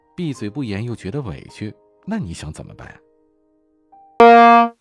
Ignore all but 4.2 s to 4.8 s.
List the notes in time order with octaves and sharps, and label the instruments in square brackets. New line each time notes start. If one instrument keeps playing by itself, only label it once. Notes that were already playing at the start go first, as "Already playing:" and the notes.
Already playing: [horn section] A#3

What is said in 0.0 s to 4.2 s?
闭嘴不言又觉得委屈，那你想怎么办？